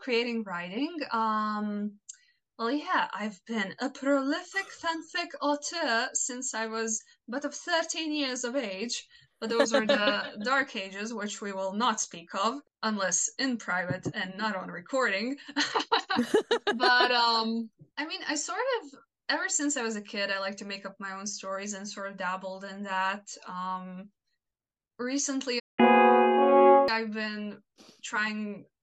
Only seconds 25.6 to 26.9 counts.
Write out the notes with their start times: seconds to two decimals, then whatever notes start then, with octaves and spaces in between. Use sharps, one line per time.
25.80 A#3 B3 F#4 G#4 C5
26.38 C#4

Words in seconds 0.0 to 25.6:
creating writing, um, well, yeah, I've been a prolific fanfic author since I was but of 13 years of age. But those were the dark ages, which we will not speak of unless in private and not on recording. but um, I mean, I sort of ever since I was a kid, I like to make up my own stories and sort of dabbled in that. Um, recently,